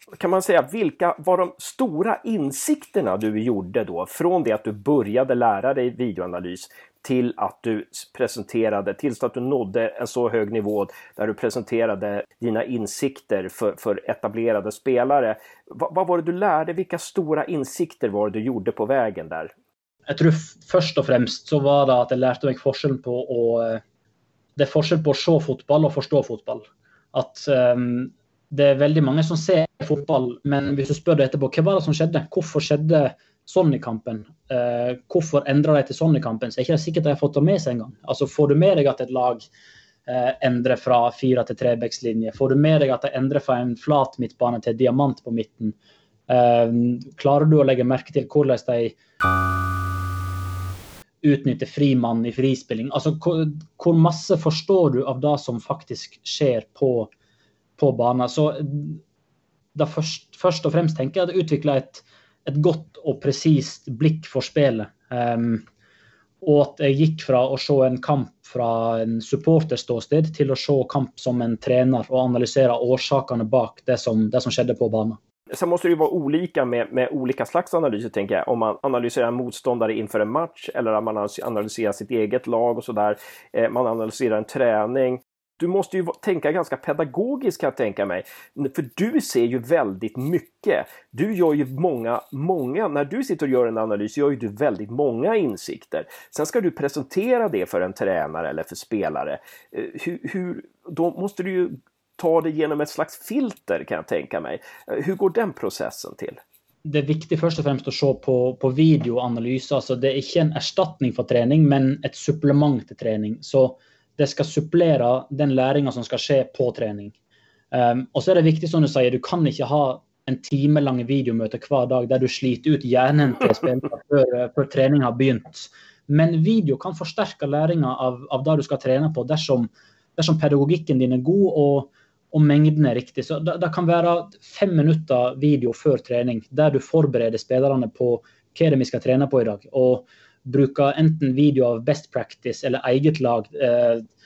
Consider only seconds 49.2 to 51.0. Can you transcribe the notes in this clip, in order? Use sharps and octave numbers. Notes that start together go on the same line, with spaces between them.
F#2 D6 D#6 F#6